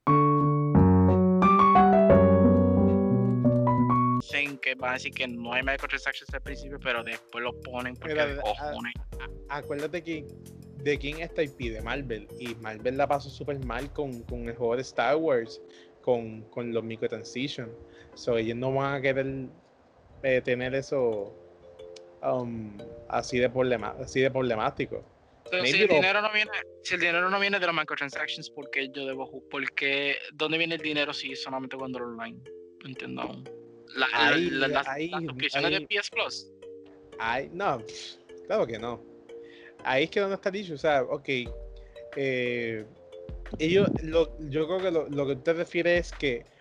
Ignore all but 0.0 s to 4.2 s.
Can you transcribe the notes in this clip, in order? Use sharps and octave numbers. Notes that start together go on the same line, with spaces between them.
D3 C#6
D3
F#2
F#3
G3 D6
C#6
G3 F#5
E5
F#2 C#5
B3
G3
B2
B2 D5
B5
B2
C#6